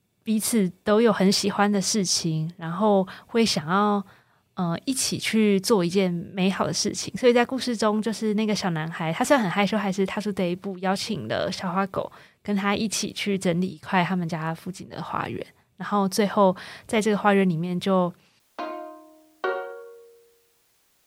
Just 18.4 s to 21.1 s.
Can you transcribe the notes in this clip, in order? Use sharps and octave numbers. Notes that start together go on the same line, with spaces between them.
D#4 F4
F#4 A#4 C#5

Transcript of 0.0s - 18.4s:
彼此都有很喜欢的事情，然后会想要。呃，一起去做一件美好的事情，所以在故事中，就是那个小男孩，他虽然很害羞，还是踏出第一步，邀请了小花狗跟他一起去整理一块他们家附近的花园，然后最后在这个花园里面就，